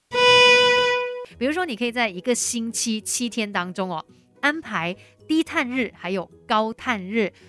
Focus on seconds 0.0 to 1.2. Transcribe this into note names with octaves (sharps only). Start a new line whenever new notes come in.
B4